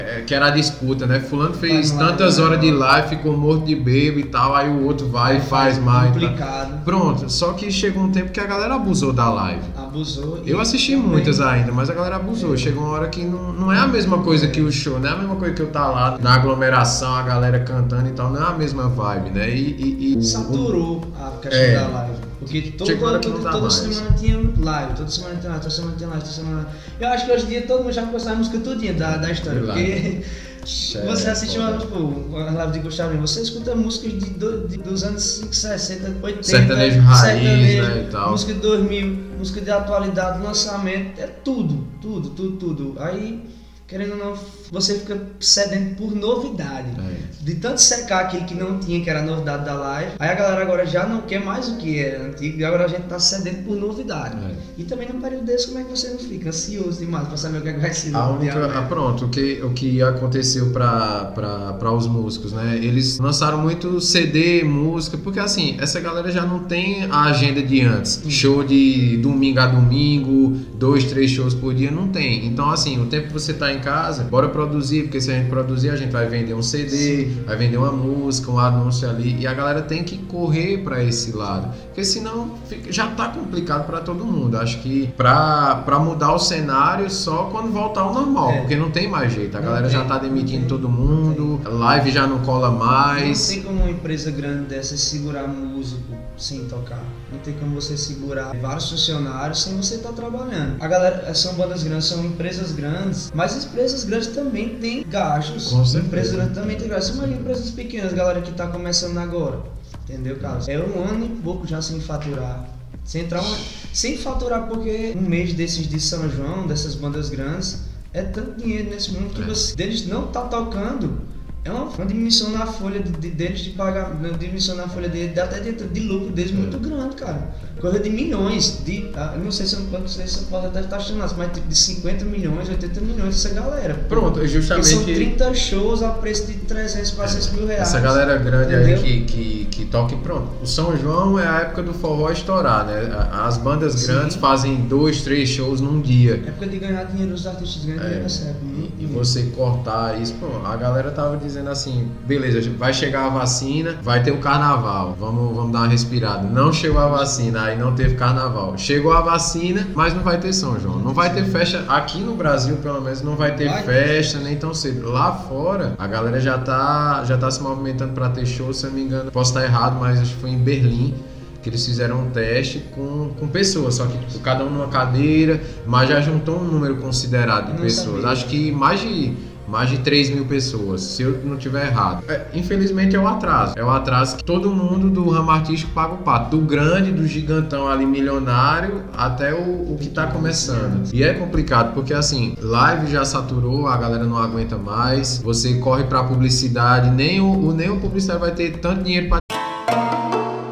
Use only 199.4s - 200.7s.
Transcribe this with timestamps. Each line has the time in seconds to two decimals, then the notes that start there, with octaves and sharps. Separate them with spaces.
199.50 A3 C4 E4
199.88 B2 A#3 D#5 F5
200.12 E4
200.32 F#4 A4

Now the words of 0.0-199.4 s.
é- que era a disputa, né? Fulano fez tantas né? horas de live, ficou morto de bebo e tal, aí o outro vai e faz mais. tá? Complicado. Pronto, só que chegou um tempo que a galera abusou da live. Abusou. Eu assisti muitas ainda, mas a galera abusou. Chegou uma hora que não, não é a mesma coisa que o show, não é a mesma coisa que eu tá lá na aglomeração, a galera cantando e tal, não é a mesma vibe, né? E, e- e Saturou a questão É. da live. Porque hora que não toda, mais. semana tinha live, toda semana tinha live, toda semana tinha live, toda semana. Eu acho que hoje em dia todo mundo já conhece a música tudinha da, da história. Porque você assiste uma, tipo, a live de Gustavo Lima, você escuta músicas de, do- de- dos anos 50, 60, 80. Sertanejo raiz, sertanejo, né, e tal. Música de 2000, música de atualidade, lançamento, é tudo, tudo, tudo, tudo. Aí, querendo ou não, você fica sedento por novidade. É. De tanto secar aquilo que não tinha, que era a novidade da live, aí a galera agora já não quer mais o que era antigo, e agora a gente tá sedento por novidade. É. E também num período desse, como é que você não fica ansioso demais pra saber o que, é que vai ser A única, ah, pronto, o que, o que aconteceu para os músicos, né? Eles lançaram muito CD, música, porque assim, essa galera já não tem a agenda de antes. Show de domingo a domingo, dois, três shows por dia, não tem. Então, assim, o tempo que você tá em casa, bora produzir, porque se a gente produzir, a gente vai vender um CD, vai vender uma música, um anúncio ali, e a galera tem que correr para esse lado, porque senão fica- já tá complicado para todo mundo. Acho que pra pra mudar o cenário só quando voltar ao normal, É. porque não tem mais jeito. A Não galera tem, já tá demitindo tem, todo mundo, live já não cola mais. Não tem como uma empresa grande dessa segurar músico sem tocar. Não tem como você segurar vários funcionários sem você estar trabalhando. A galera são bandas grandes, são empresas grandes, mas as empresas grandes também têm gastos. Empresas grandes também têm gastos. Imagina empresas pequenas, galera que está começando agora. Entendeu, Carlos? É um ano e pouco já sem faturar. Sem entrar uma... Sem faturar porque um mês desses de São João, dessas bandas grandes, é tanto dinheiro nesse mundo que É. você, deles não tá tocando. É uma, uma diminuição na folha de, de- deles de pagar, uma diminuição na folha dele, dá até de, de lucro deles muito grande, cara. Coisa de milhões, de, ah, não sei se eu, não sei se eu posso até estar achando, mas tipo de 50 milhões, 80 milhões essa galera. Pronto, Porque justamente. são 30 shows a preço de 300, 400 mil reais. Essa galera grande aí Entendeu? que, que, que toca e pronto. O São João é a época do forró estourar, né? As bandas Sim. grandes fazem dois, três shows num dia. É época de ganhar dinheiro, os artistas ganham dinheiro É, nessa época. e, e você cortar isso, pô, a galera tava dizendo assim, beleza, vai chegar a vacina, vai ter o carnaval, vamos, vamos dar uma respirada. Não chegou a vacina, aí não teve carnaval. Chegou a vacina, mas não vai ter São João. Não vai ter festa, aqui no Brasil pelo menos, não vai ter Vai. festa nem tão cedo. Lá fora, a galera já tá, já tá se movimentando pra ter show, se eu não me engano, posso estar errado, mas acho que foi em Berlim que eles fizeram um teste com, com pessoas, só que tipo, cada um numa cadeira, mas já juntou um número considerado de Não pessoas. sabia. Acho que mais de mais de 3 mil pessoas, se eu não tiver errado. É, infelizmente é o atraso. É o atraso que todo mundo do ramo artístico paga o pato. Do grande, do gigantão ali milionário, até o, o que tá começando. E é complicado, porque assim, live já saturou, a galera não aguenta mais. Você corre pra publicidade, nem o, o- nem o publicitário vai ter tanto dinheiro pra